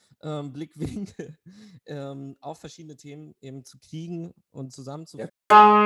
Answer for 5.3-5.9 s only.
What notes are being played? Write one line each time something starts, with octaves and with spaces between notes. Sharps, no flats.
G#3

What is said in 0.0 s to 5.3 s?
ähm, Blickwinkel ähm, auf verschiedene Themen eben zu kriegen und Ja zusammenzuführen.